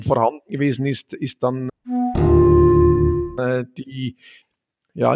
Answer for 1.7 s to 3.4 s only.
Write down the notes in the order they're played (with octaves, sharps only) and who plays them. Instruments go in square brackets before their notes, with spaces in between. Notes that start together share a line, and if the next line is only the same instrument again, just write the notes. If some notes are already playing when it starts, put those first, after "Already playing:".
[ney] B3
[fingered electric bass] D1 D#2 [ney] F4